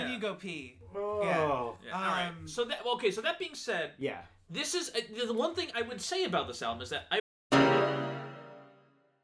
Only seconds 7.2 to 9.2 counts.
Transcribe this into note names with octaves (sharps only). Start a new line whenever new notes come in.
C#3 E3 G3 A#3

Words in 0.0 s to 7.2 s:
when you go pee. Oh. Yeah. Yeah, all right. Um, So that okay. So that being said, Yeah. this is uh, the one thing I would say about this album is that I